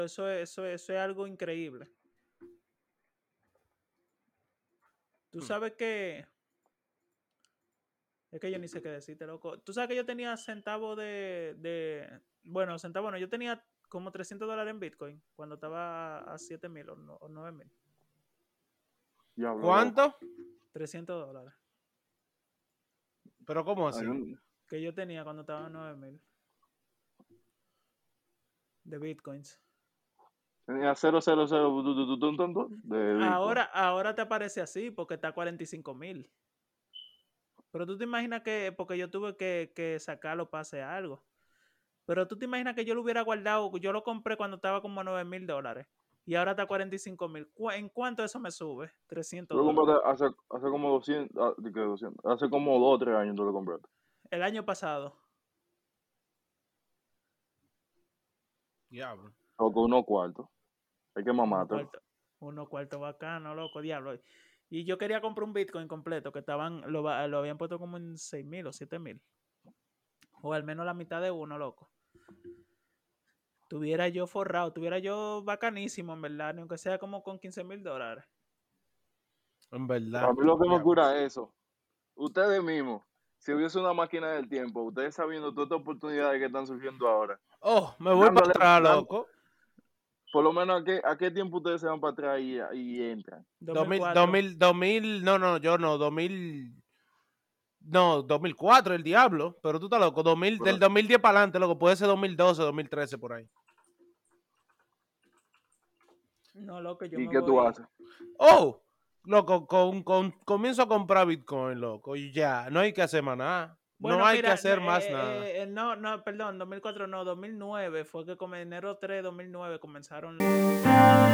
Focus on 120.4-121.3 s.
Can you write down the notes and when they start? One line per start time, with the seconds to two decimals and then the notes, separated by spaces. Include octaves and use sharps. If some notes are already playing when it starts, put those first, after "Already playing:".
Already playing: G3 D4 G4 A#4
120.84 A2 F3 A#3 C4 D4